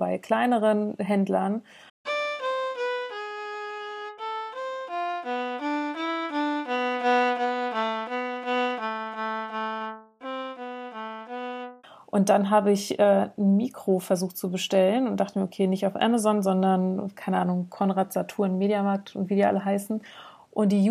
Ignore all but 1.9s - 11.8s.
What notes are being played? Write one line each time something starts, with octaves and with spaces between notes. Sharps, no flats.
D5
C5
B4
G#4
A4
C5
F4
B3
D4
E4
D4
B3
B3
B3
A3
B3
B3
A3
A3
A3
C4
B3
A3
B3